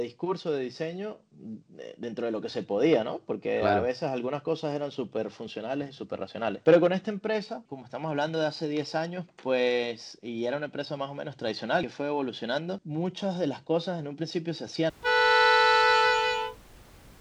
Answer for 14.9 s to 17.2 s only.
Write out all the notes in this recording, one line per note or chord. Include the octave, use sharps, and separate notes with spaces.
A4 B4